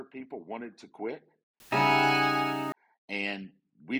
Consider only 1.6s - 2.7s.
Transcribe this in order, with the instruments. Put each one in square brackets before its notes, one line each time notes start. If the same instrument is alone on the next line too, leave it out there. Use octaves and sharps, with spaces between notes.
[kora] C#3 G3 [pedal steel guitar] D#4 E5 [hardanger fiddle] F#5 G#5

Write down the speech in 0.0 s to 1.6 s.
people wanted to quit,